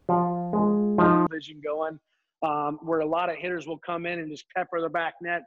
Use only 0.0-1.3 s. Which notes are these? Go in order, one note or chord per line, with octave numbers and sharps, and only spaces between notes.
F3 F4
G#3
F3 D#4